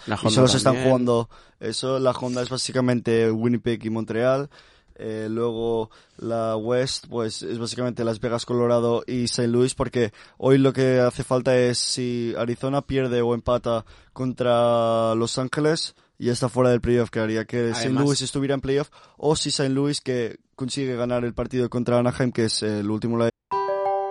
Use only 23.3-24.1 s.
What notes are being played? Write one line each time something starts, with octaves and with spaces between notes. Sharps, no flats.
G4 B5
D5
G5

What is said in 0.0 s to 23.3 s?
La y solo se están jugando eso. La Honda es básicamente Winnipeg y Montreal. Eh, luego la West, pues es básicamente Las Vegas, Colorado y St. Louis, porque hoy lo que hace falta es si Arizona pierde o empata contra Los Ángeles, ya está fuera del playoff, que haría que St. Además- Louis estuviera en playoff, o si St. Louis que consigue ganar el partido contra Anaheim, que es el último de la